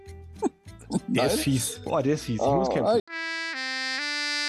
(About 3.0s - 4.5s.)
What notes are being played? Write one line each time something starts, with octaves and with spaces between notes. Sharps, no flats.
E4
C4
D4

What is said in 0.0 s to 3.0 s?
Der Nein? ist fies. Boah, der ist fies. Ich Oh, muss ah, kämpfen.